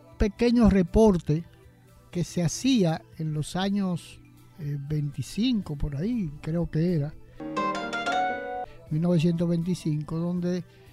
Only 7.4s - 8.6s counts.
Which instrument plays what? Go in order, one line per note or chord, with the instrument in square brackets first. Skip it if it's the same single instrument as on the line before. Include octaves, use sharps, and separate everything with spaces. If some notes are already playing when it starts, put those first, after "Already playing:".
Already playing: [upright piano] D#3 A#3 C#4
[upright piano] G3 [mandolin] C5
[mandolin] F5
[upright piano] A#3
[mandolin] F5
[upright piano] C#4 [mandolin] F5
[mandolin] F#5
[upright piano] B3